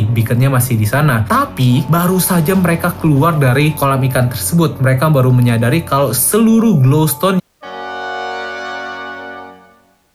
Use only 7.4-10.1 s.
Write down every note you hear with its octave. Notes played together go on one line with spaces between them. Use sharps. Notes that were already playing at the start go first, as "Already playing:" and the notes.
F#2 A#3 C#4 D5 F#5